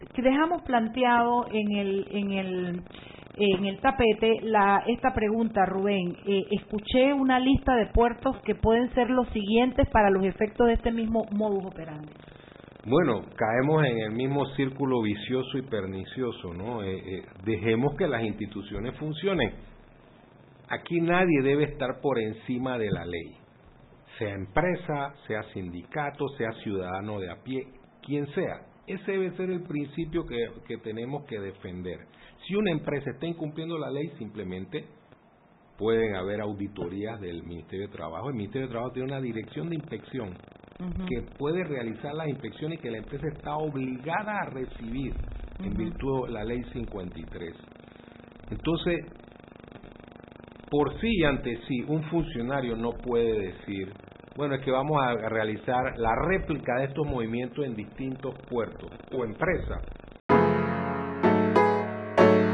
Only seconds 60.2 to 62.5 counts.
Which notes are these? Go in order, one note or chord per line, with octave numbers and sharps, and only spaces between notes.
F#2 C#3 F3 A3 G#4 B4
G#2 F#3 A3 A4
G#4 B4
G#2 F#3 A3 A4 C#5